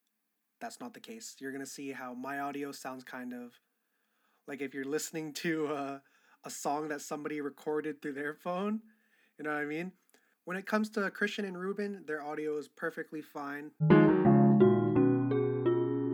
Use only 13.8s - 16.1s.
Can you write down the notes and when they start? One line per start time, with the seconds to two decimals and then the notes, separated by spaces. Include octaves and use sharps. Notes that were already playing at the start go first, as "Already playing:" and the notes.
Already playing: D#3
13.90 F3 G#3 D#4
14.07 D#3 F#3
14.25 C#3 F3 G#3
14.60 A#2 F#4
14.95 B2 C#4
15.31 G#4
15.66 F4